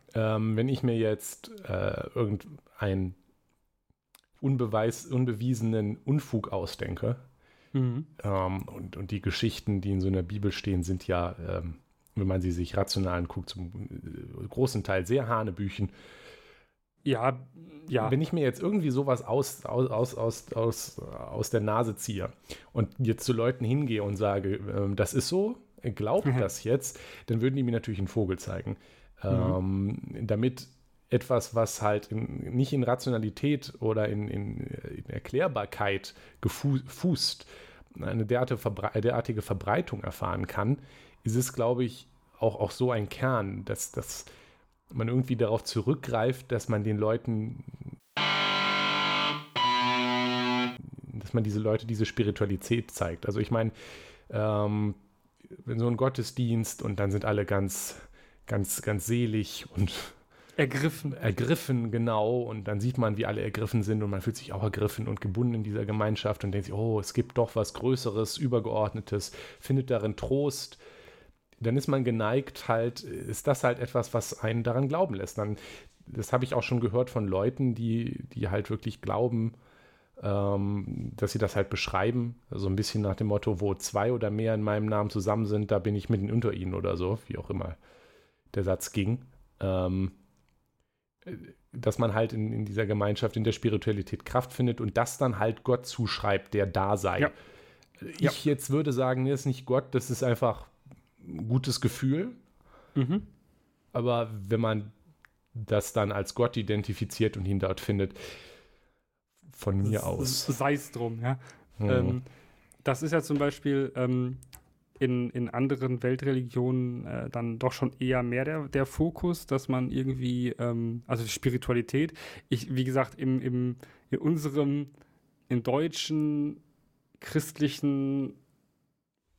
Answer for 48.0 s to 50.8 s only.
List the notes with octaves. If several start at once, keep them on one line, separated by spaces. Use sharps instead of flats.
D3 G3
B2 B5